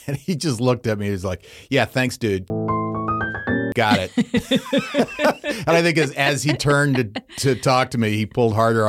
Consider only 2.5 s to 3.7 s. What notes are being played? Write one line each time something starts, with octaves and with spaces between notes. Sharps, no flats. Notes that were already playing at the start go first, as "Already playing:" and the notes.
Already playing: A2 E3 A3
C6
C#6
D#6
G6
G#6
A#2 G3 A#3 C#4 A6